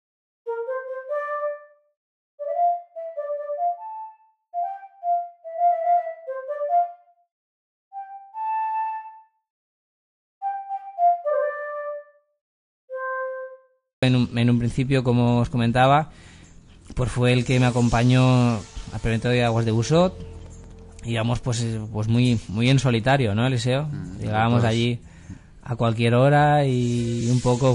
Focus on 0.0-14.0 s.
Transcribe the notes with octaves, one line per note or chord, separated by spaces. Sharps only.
A#4
C5
C5
D5
D5
E5
F5
E5
D5
D5
F5
A5
F5
G5
F5
E5
F5
E5
F5
E5
C5
D5
F5
G5
A5
G5
G5
F5
D5
C5
D5
C5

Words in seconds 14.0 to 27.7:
en un, en un principio, como os comentaba, pues fue el que me acompañó al evento de Aguas de Busot. Íbamos pues, eh, pues muy, muy en solitario, ¿no, Eliseo? Mm, Llegábamos pues allí a cualquier hora y un poco